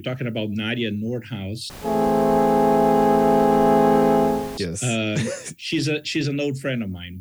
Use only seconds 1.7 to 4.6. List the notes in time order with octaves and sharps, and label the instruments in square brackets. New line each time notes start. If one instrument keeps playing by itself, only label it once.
[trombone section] E3 A3 C4 G#4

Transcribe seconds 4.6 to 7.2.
yes, uh, she's a she's an old friend of mine.